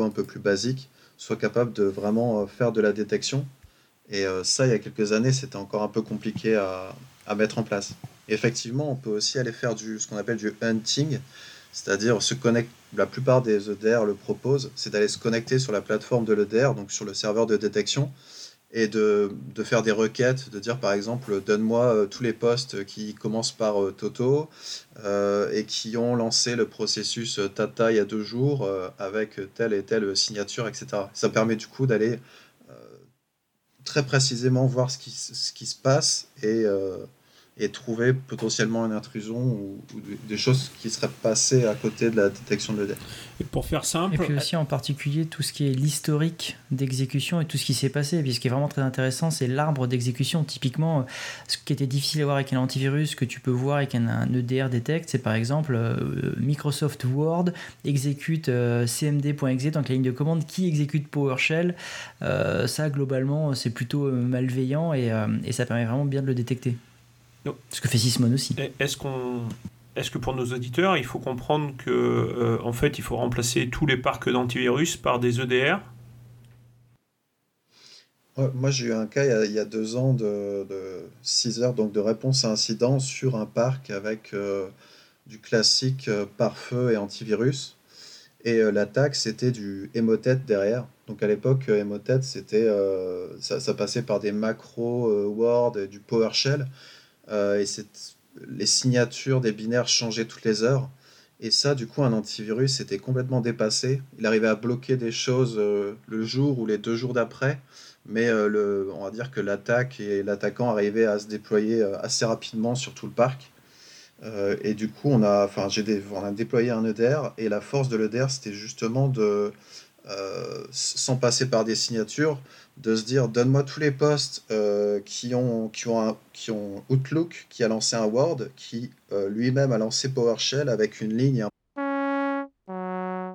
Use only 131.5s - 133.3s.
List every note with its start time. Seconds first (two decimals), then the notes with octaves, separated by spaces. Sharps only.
131.78 C#4
132.69 F#3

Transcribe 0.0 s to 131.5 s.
un peu plus basiques, soit capable de vraiment euh, faire de la détection. Et euh, ça, il y a quelques années, c'était encore un peu compliqué à, à mettre en place. Effectivement, on peut aussi aller faire du, ce qu'on appelle du hunting, c'est-à-dire se connecter, la plupart des EDR le proposent, c'est d'aller se connecter sur la plateforme de l'EDR, donc sur le serveur de détection, et de, de, faire des requêtes, de dire par exemple donne-moi euh, tous les postes qui commencent par euh, Toto euh, et qui ont lancé le processus Tata il y a deux jours avec telle et telle signature, etc. Ça permet du coup d'aller très précisément voir ce qui, ce qui se passe et et trouver potentiellement une intrusion ou, ou, des choses qui seraient passées à côté de la détection de l'EDR. Et pour faire simple. Et puis aussi en particulier tout ce qui est l'historique d'exécution et tout ce qui s'est passé. Et puis ce qui est vraiment très intéressant, c'est l'arbre d'exécution. Typiquement, ce qui était difficile à voir avec un antivirus, que tu peux voir avec un, un EDR Detect, c'est par exemple euh, Microsoft Word exécute euh, cmd.exe, donc la ligne de commande qui exécute PowerShell? Euh, ça, globalement, c'est plutôt malveillant et, euh, et ça permet vraiment bien de le détecter. Ce que fait Sysmon aussi. Est-ce qu'on est-ce que pour nos auditeurs, il faut comprendre que euh, en fait, il faut remplacer tous les parcs d'antivirus par des EDR ouais, Moi, j'ai eu un cas il y, a, il y a deux ans de, de, 6 heures donc de réponse à incident sur un parc avec euh, du classique euh, pare-feu et antivirus. Et euh, l'attaque, c'était du Emotet derrière. Donc à l'époque, Emotet, c'était ça, ça, passait par des macros Word et du PowerShell. Euh, et les signatures des binaires changeaient toutes les heures. Et ça, du coup, un antivirus était complètement dépassé. Il arrivait à bloquer des choses euh, le jour ou les deux jours d'après, mais euh, on va dire que l'attaque et l'attaquant arrivaient à se déployer assez rapidement sur tout le parc. Et du coup, on a, enfin, on a déployé un EDR, et la force de l'EDR, c'était justement de, euh, sans passer par des signatures, de se dire donne-moi tous les postes euh, qui, ont, qui, ont qui ont Outlook, qui a lancé un Word, qui euh, lui-même a lancé PowerShell avec une ligne un